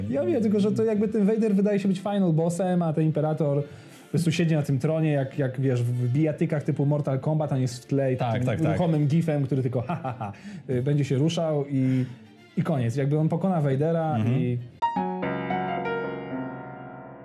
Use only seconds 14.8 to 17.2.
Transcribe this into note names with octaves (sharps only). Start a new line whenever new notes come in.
A#5
F#3 G#5
C#2
F#3 F#5
F5
C#2
A#4
C#2
C3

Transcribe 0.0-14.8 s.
Ja wiem, tylko że to jakby ten Vader wydaje się być final bossem, a ten Imperator po prostu siedzi na tym tronie, jak, jak wiesz, w bijatykach typu Mortal Kombat, on jest w tle i Tak, takim tak, tak. ruchomym gifem, który tylko ha, ha, ha, y, będzie się ruszał i, i koniec. Jakby on pokona Vadera Mhm. i